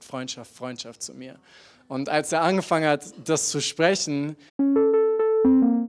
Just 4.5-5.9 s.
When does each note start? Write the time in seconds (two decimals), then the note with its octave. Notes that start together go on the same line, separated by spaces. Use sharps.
4.59 C#4
4.76 A4
4.94 A4
5.19 A4
5.45 C4
5.62 A#3